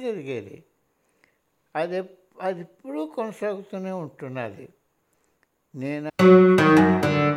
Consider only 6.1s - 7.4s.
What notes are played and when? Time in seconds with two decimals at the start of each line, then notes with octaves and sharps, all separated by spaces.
6.19 F#3
6.58 D#3
6.77 F#2
7.03 D3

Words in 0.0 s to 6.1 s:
జరిగేది. అది అది ఎప్పుడూ కొనసాగుతూనే ఉంటున్నది. నేను